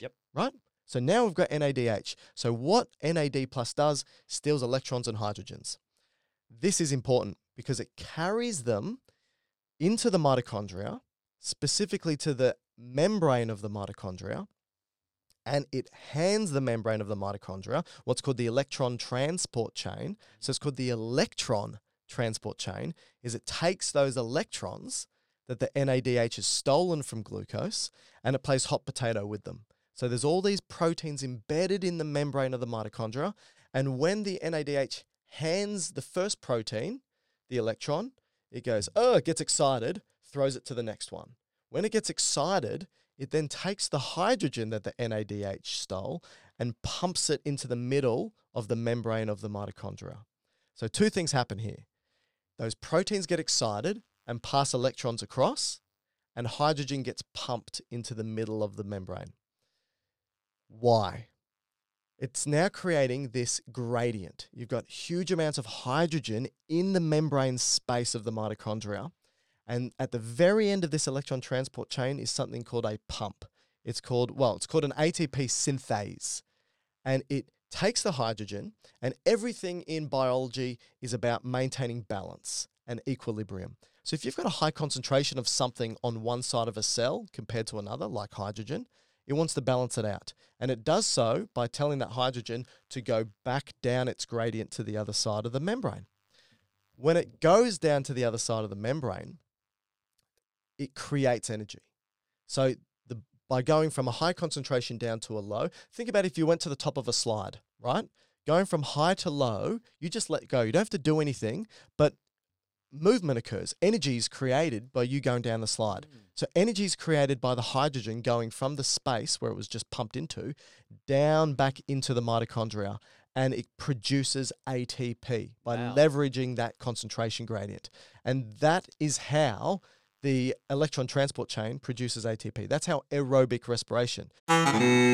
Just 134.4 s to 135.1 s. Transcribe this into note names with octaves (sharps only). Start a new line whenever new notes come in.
E3
C#3
A2
B2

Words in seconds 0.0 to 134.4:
Yep. Right? So now we've got NADH. So what NAD plus does, steals electrons and hydrogens. This is important because it carries them into the mitochondria, specifically to the membrane of the mitochondria, and it hands the membrane of the mitochondria what's called the electron transport chain. So it's called the electron transport chain. Is it takes those electrons that the NADH has stolen from glucose and it plays hot potato with them. So there's all these proteins embedded in the membrane of the mitochondria, and when the NADH hands the first protein, the electron, it goes, oh, it gets excited, throws it to the next one. When it gets excited, it then takes the hydrogen that the NADH stole and pumps it into the middle of the membrane of the mitochondria. So, two things happen here those proteins get excited and pass electrons across, and hydrogen gets pumped into the middle of the membrane. Why? It's now creating this gradient. You've got huge amounts of hydrogen in the membrane space of the mitochondria. And at the very end of this electron transport chain is something called a pump. It's called, well, it's called an ATP synthase. And it takes the hydrogen, and everything in biology is about maintaining balance and equilibrium. So if you've got a high concentration of something on one side of a cell compared to another, like hydrogen, it wants to balance it out. And it does so by telling that hydrogen to go back down its gradient to the other side of the membrane. When it goes down to the other side of the membrane, it creates energy. So the by going from a high concentration down to a low, think about if you went to the top of a slide, right? Going from high to low, you just let go. You don't have to do anything, but movement occurs. Energy is created by you going down the slide. Hmm. So energy is created by the hydrogen going from the space where it was just pumped into down back into the mitochondria and it produces ATP by Wow. leveraging that concentration gradient. And that is how the electron transport chain produces ATP. That's how aerobic respiration.